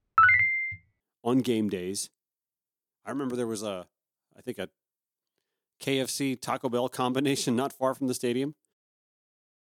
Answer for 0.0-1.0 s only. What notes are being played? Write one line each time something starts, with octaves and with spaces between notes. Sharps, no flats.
E6
F#6
C7
B6
C7